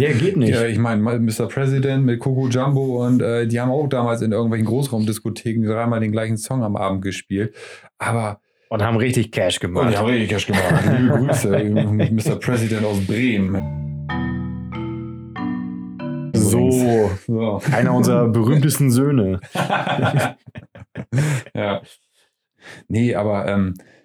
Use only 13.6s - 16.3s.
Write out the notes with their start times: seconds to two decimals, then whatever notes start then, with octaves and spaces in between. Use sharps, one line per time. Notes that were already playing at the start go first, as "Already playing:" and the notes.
Already playing: E2 D3 A3
14.09 E2 B2 F#3 B3 E4
14.73 B2 A3 E4
15.36 A2 F#3 B3 D4
15.99 D3 B3 E4